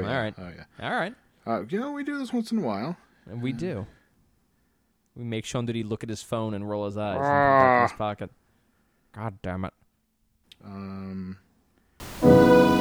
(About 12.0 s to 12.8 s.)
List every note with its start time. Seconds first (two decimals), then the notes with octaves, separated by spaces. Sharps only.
12.21 F#2 C#3 E3 B3 D#4 B4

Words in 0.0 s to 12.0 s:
yeah. All right. Oh yeah. All right. Uh, you know, we do this once in a while. And we do. We make Sean Duty look at his phone and roll his eyes and put it back in his pocket. God damn it. Um.